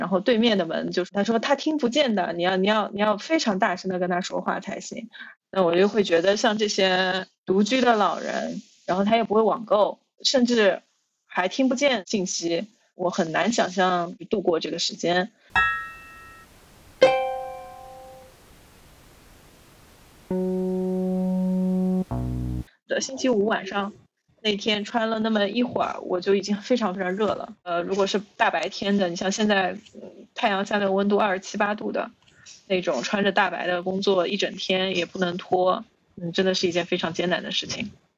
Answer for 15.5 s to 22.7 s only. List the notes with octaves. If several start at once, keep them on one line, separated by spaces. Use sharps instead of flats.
E6 G#6 A#6 E7
C5 F#5 G5
F#3
B1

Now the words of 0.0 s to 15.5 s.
然后对面的门就是他说他听不见的，你要你要你要非常大声的跟他说话才行。那我就会觉得像这些独居的老人，然后他也不会网购，甚至还听不见信息，我很难想象度过这个时间